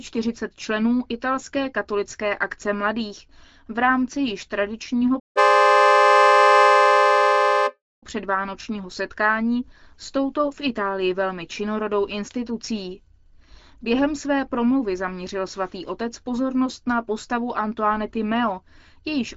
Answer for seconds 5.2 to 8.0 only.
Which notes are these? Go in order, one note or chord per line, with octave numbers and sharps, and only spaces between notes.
G#4 C5 D5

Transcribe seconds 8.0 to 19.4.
předvánočního setkání s touto v Itálii velmi činorodou institucí. Během své promluvy zaměřil svatý otec pozornost na postavu Antoinety Meo, jejíž